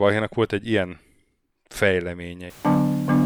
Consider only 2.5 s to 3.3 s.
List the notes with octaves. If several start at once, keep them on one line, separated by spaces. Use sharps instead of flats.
D3 F#3 B3 D4 A5
D3 F#3 B3 D4